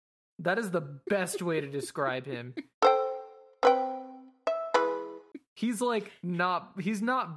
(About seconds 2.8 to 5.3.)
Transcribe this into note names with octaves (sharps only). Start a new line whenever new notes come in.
A4 C5 G5
C4 B4 G5
E5
E3 G#3 B4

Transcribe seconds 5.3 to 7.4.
He's like not he's not